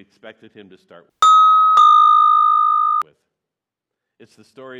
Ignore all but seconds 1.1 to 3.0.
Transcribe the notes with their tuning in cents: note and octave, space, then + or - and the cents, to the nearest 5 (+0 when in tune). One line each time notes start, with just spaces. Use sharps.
D#6 +35
D#6 -40